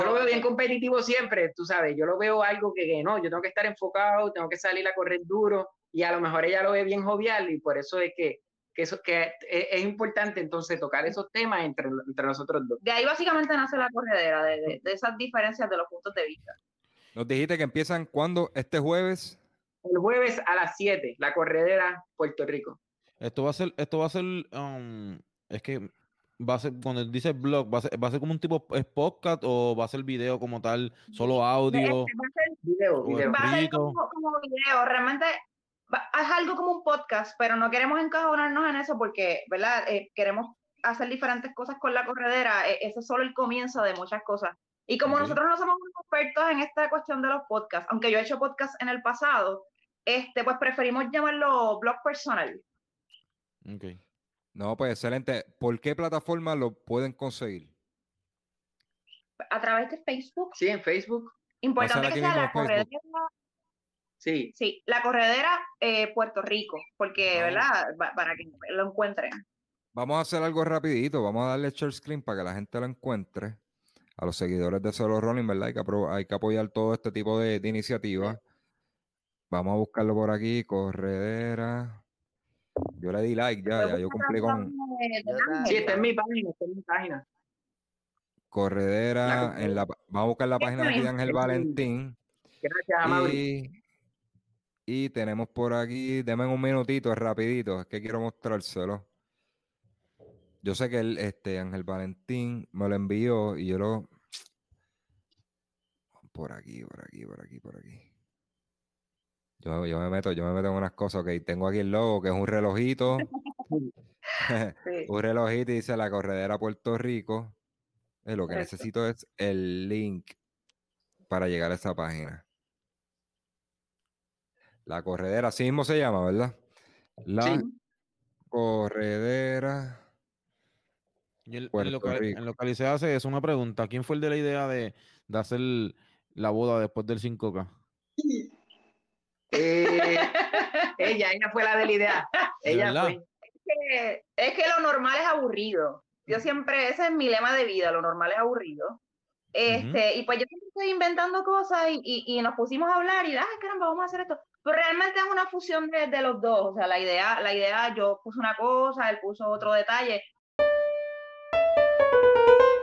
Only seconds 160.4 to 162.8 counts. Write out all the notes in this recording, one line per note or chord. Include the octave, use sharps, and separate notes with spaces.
D5
E5
D5
C#5
B4
B4
A#4
B4
C5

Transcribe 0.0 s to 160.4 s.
Yo lo veo bien competitivo siempre, tú sabes, yo lo veo algo que, no, yo tengo que estar enfocado, tengo que salir a correr duro, y a lo mejor ella lo ve bien jovial, y por eso es que, que eso, que es, importante entonces tocar esos temas entre, entre nosotros dos. De ahí básicamente nace la corredera, de, de, esas diferencias de los puntos de vista. Nos dijiste que empiezan cuando este jueves. El jueves a las 7, la corredera Puerto Rico. Esto va a ser, esto va a ser, um, es que va a ser, cuando dice blog, va a ser, va a ser como un tipo es podcast o va a ser video como tal, solo audio. va a ser video, Va a ser como, video, realmente es algo como un podcast, pero no queremos encajonarnos en eso porque, ¿verdad? Eh, queremos hacer diferentes cosas con la corredera, e, ese es solo el comienzo de muchas cosas. Y como nosotros no somos expertos en esta cuestión de los podcasts, aunque yo he hecho podcasts en el pasado, este, pues preferimos llamarlo blog personal. Ok. No, pues excelente. ¿Por qué plataforma lo pueden conseguir? A través de Facebook. Sí, en Facebook. Importante que sea la corredera. Sí. Sí, la corredera eh, Puerto Rico, porque, ¿verdad? Para que lo encuentren. Vamos a hacer algo rapidito. Vamos a darle share screen para que la gente lo encuentre. A los seguidores de Solo Rolling, ¿verdad? Hay que, hay que apoyar todo este tipo de, de iniciativas. Vamos a buscarlo por aquí. Corredera. Yo le di like ya, ya yo cumplí con. Sí, está en mi página, está en mi página. Corredera, en la, vamos a buscar la página de Ángel Valentín. Gracias, Amaury. Y, tenemos por aquí, denme un minutito, rapidito, es que quiero mostrárselo. Yo sé que él, este, Ángel Valentín me lo envió y yo lo. Por aquí, por aquí, por aquí, por aquí. Yo, yo, me meto, yo me meto en unas cosas, ok, tengo aquí el logo que es un relojito, un relojito y dice la corredera Puerto Rico. Eh, lo que necesito es el link para llegar a esa página. La corredera, así mismo se llama, ¿verdad? La corredera. Y el, en, lo que, se hace es una pregunta. ¿Quién fue el de la idea de, de hacer la boda después del 5K? Eh, ella, ella fue la de la idea. Ella fue. Es que, lo normal es aburrido. Yo siempre, ese es mi lema de vida, lo normal es aburrido. Este, Y pues yo estoy inventando cosas y, y, nos pusimos a hablar y, ah, caramba, vamos a hacer esto. Pero realmente es una fusión de, de, los dos. O sea, la idea, la idea, yo puse una cosa, él puso otro detalle,